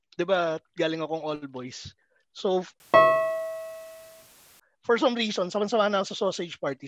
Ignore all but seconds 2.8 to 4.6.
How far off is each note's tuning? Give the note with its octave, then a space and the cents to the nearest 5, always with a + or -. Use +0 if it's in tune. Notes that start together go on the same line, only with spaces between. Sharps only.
E5 -30 C#6 -25